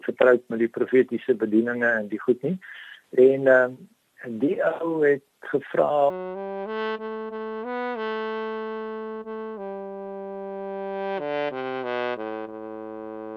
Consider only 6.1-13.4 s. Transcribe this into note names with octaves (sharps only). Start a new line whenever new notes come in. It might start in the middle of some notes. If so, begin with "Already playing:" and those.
Already playing: F#3
G3
A3
A3
A3
B3
A3
A3
G3
D3
C3
B2
A2
A2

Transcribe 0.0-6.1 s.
vertroud met die profetiese bedieninge en die goed nie. En uh, die ou het gevra